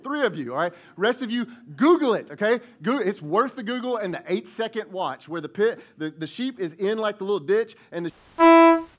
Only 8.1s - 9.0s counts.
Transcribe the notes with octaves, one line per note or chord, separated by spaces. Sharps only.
E4